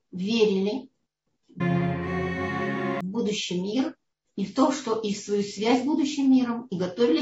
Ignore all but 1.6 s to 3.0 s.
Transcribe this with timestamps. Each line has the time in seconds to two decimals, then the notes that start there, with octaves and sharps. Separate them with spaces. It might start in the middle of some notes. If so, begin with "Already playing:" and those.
Already playing: F2 C#3 F3 C4 F4
2.04 F#4
2.37 F#2 C#3 G#3 C#4 F4